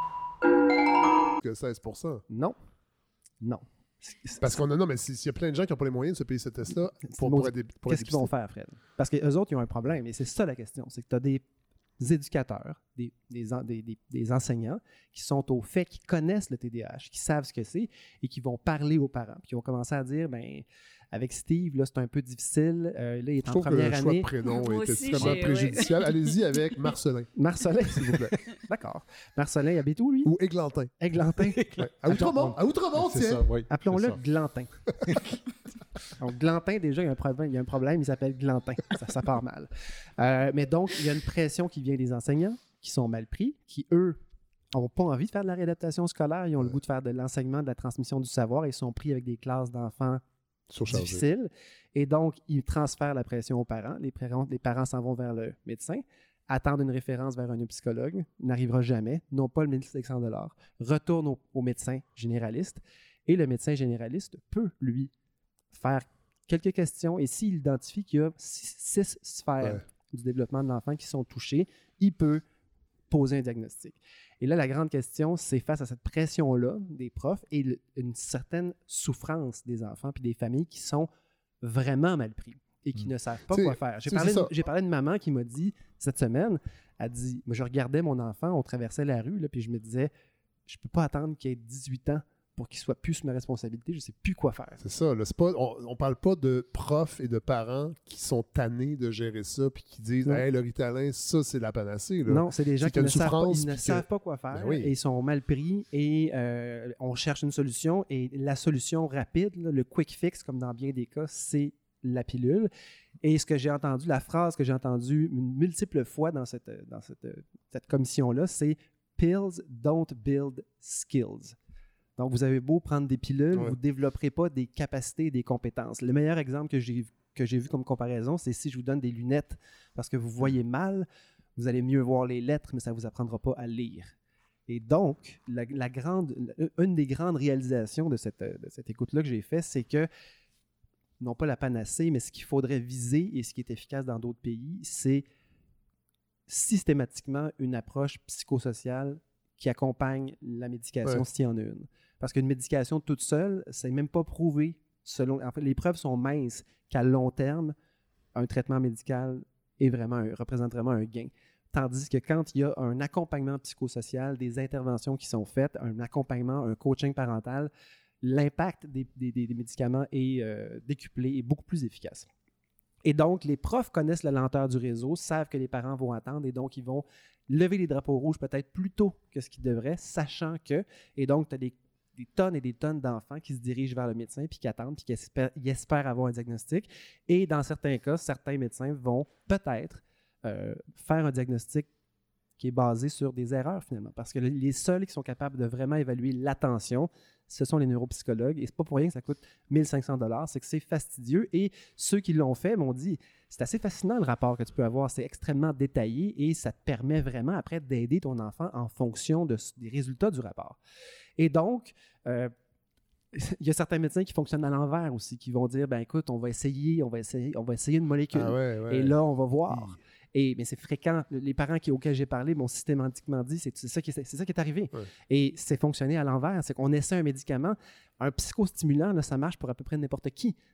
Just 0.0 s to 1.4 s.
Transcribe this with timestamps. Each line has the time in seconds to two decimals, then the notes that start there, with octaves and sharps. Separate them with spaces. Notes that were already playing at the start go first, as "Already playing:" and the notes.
Already playing: B5
0.42 D4 F4 B4
0.70 F#5
0.78 G#5
0.86 A#5
0.95 B5
1.03 D#4 A#4 A#5 D6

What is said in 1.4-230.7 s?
que 16 Non. Non. Parce qu'on a, non, mais s'il y a plein de gens qui n'ont pas les moyens de se payer ce test-là pour, pour pour Qu'est-ce qu'ils vont faire, Fred? Parce que eux autres, ils ont un problème. Et c'est ça la question. C'est que tu as des éducateurs, des, des, des- des- des enseignants qui sont au fait, qui connaissent le TDAH, qui savent ce que c'est et qui vont parler aux parents. Puis qui vont commencer à dire, ben, avec Steve, là, c'est un peu difficile. Euh, là, il est Je en trouve que le première choix de prénom Moi est aussi, extrêmement préjudicial. Allez-y avec Marcelin, Marcelin, s'il vous plaît. d'accord. Marcelin, il habite où, lui? Ou Églantin. Eglantin. Ouais. À Outremont, à Outremont, C'est tiens. ça, oui. Appelons-le. Glantin. donc, Glantin, déjà, il y a un problème, il y a un, problème, il s'appelle Glantin. Ça, ça part mal. Euh, mais donc, il y a une pression qui vient des enseignants, qui sont mal pris, qui, eux, n'ont pas envie de faire de la réadaptation scolaire, ils ont le goût de faire de l'enseignement, de la transmission du savoir, et sont pris avec des classes d'enfants difficiles. Et donc, ils transfèrent la pression aux parents. Les parents, les parents s'en vont vers le médecin, attendent une référence vers un psychologue, n'arrivera jamais, n'ont pas le 1500 dollars, retournent au, au médecin généraliste, et le médecin généraliste peut, lui, faire quelques questions, et s'il identifie qu'il y a six, six sphères Ouais. du développement de l'enfant qui sont touchées, il peut poser un diagnostic. Et là, la grande question, c'est face à cette pression-là des profs et le- une certaine souffrance des enfants puis des familles qui sont vraiment mal pris et qui Mm. ne savent pas T'sais, quoi faire. J'ai parlé, j'ai parlé de maman qui m'a dit cette semaine, elle dit, moi, je regardais mon enfant, on traversait la rue, là, puis je me disais, je peux pas attendre qu'il ait 18 ans pour qu'il soit plus sous ma responsabilité, je sais plus quoi faire. C'est ça. Là, pas, on, on parle pas de profs et de parents qui sont tannés de gérer ça puis qui disent Non. Hey, le Ritalin, ça, c'est la panacée. Là. Non, c'est des gens qui ne, savent pas, ils ne que- savent pas quoi faire Ben oui. et ils sont mal pris et euh, on cherche une solution et la solution rapide, là, le quick fix, comme dans bien des cas, c'est la pilule. Et ce que j'ai entendu, la phrase que j'ai entendue une multiple fois dans cette, dans cette, cette commission-là, c'est Pills don't build skills. Donc, vous avez beau prendre des pilules, Ouais. vous ne développerez pas des capacités et des compétences. Le meilleur exemple que j'ai que j'ai vu comme comparaison, c'est si je vous donne des lunettes parce que vous voyez mal, vous allez mieux voir les lettres, mais ça ne vous apprendra pas à lire. Et donc, la, la grande, une des grandes réalisations de cette, de cette écoute-là que j'ai fait, c'est que, non pas la panacée, mais ce qu'il faudrait viser et ce qui est efficace dans d'autres pays, c'est systématiquement une approche psychosociale qui accompagne la médication Ouais. s'il y en a une. Parce qu'une médication toute seule, c'est même pas prouvé. Selon, en fait, les preuves sont minces qu'à long terme, un traitement médical est vraiment un- représente vraiment un gain. Tandis que quand il y a un accompagnement psychosocial, des interventions qui sont faites, un accompagnement, un coaching parental, l'impact des, des- des- des médicaments est euh, décuplé et beaucoup plus efficace. Et donc, les profs connaissent la lenteur du réseau, savent que les parents vont attendre et donc ils vont lever les drapeaux rouges peut-être plus tôt que ce qu'ils devraient, sachant que, et donc tu as des, tonnes et des tonnes d'enfants qui se dirigent vers le médecin puis qui attendent puis qui espèrent avoir un diagnostic. Et dans certains cas, certains médecins vont peut-être euh, faire un diagnostic qui est basé sur des erreurs finalement. Parce que les seuls qui sont capables de vraiment évaluer l'attention, ce sont les neuropsychologues. Et c'est pas pour rien que ça coûte 1500 dollars, c'est que c'est fastidieux. Et ceux qui l'ont fait m'ont dit, c'est assez fascinant le rapport que tu peux avoir. C'est extrêmement détaillé et ça te permet vraiment après d'aider ton enfant en fonction de, des résultats du rapport. Et donc, euh, il y a certains médecins qui fonctionnent à l'envers aussi, qui vont dire, ben écoute, on va essayer, on va essayer, on va essayer une molécule. Ah ouais, ouais. Et là, on va voir. Et, mais c'est fréquent. Les parents qui, auxquels j'ai parlé m'ont systématiquement dit c'est c'est ça, qui est- c'est ça qui est arrivé. Ouais. Et c'est fonctionné à l'envers. C'est qu'on essaie un médicament, un psychostimulant, là, ça marche pour à peu près n'importe qui.